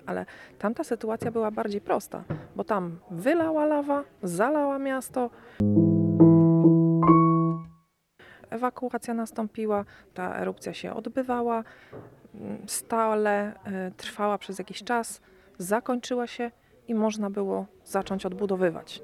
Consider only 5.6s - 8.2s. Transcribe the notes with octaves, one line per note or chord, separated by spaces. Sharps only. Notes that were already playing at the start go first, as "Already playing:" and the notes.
Already playing: G#2
E3
E3
E3
C6
E3 C#6